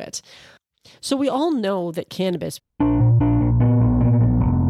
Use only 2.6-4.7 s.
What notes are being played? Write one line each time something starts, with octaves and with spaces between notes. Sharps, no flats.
A#1 D4
A#2
A#1 D4
A#1
A#2 B3
A#1
A#2
A#1
F1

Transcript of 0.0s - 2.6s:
it. So we all know that cannabis,